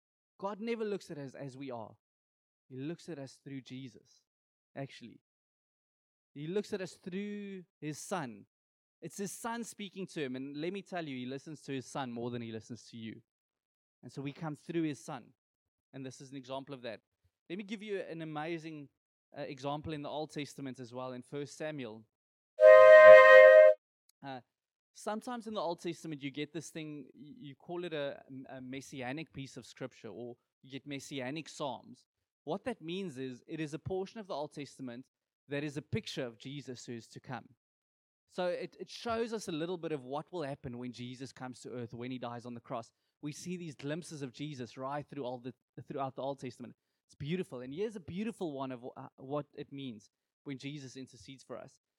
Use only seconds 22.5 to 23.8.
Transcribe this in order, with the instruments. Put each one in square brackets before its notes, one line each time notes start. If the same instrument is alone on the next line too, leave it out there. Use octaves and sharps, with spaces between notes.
[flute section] C5 D#5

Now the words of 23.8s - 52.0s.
Uh, sometimes in the Old Testament, you get this thing, you call it a, a messianic piece of scripture, or you get messianic psalms. What that means is it is a portion of the Old Testament that is a picture of Jesus who is to come. So it, it shows us a little bit of what will happen when Jesus comes to earth, when he dies on the cross. We see these glimpses of Jesus right through all the, throughout the Old Testament. It's beautiful. And here's a beautiful one of uh, what it means when Jesus intercedes for us.